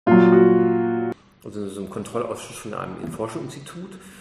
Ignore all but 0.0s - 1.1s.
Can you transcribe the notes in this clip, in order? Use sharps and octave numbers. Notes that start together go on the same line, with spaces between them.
A#2 F#3 F4
F#4